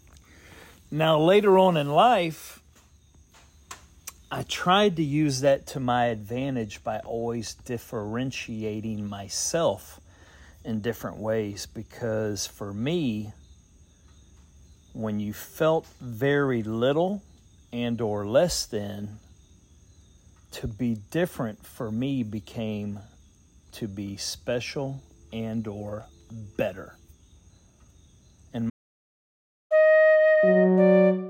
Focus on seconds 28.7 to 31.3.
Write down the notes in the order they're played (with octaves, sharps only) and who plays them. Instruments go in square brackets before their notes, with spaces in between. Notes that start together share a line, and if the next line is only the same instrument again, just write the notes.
[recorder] D#5
[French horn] F#3
[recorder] D5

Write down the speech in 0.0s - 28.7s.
Now, later on in life, I tried to use that to my advantage by always differentiating myself in different ways because for me when you felt very little and or less than to be different for me became to be special and or better. And